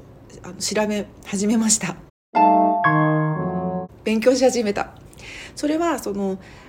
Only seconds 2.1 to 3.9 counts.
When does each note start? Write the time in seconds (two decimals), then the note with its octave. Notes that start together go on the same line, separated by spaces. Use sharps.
2.35 G3 A3 D#4 F5 A5
2.84 D#3 C6 C#6 G#6
3.36 F2 A2 F#3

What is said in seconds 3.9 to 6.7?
勉強し始めたそれはその